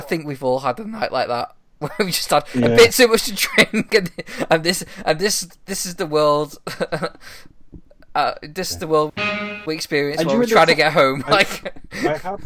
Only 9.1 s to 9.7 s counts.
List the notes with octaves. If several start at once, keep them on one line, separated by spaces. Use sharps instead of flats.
G#3